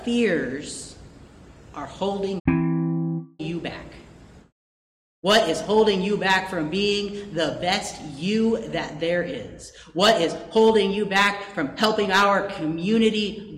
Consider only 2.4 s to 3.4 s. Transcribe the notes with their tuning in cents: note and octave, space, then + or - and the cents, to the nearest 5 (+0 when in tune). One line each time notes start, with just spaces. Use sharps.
E3 +0 C4 +0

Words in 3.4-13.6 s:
you back? What is holding you back from being the best you that there is? What is holding you back from helping our community